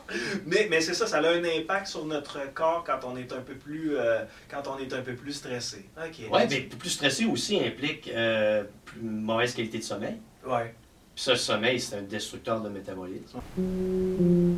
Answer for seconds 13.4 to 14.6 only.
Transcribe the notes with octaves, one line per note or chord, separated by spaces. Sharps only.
F#3
F3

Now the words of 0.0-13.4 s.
Mais, mais c'est ça, ça a un impact sur notre corps quand on est un peu plus, euh, quand on est un peu plus stressé. OK. Ouais, mais plus stressé aussi implique euh, plus mauvaise qualité de sommeil. Ouais, Puis ça, le sommeil, c'est un destructeur de métabolisme.